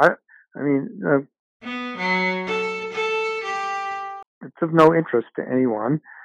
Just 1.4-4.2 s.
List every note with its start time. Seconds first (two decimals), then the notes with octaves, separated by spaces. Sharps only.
1.63 B3
1.98 F#3
2.46 A4
2.93 A4
3.44 G4